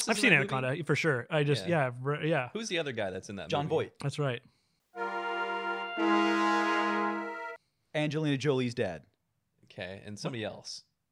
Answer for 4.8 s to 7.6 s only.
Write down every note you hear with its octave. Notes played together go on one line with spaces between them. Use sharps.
G3 F4 A#4 F5
G#3 E4 A#4 E5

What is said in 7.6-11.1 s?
Angelina Jolie's dad. Okay, and somebody else.